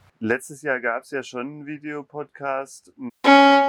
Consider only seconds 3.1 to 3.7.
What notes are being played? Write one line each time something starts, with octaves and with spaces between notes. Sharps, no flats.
C#4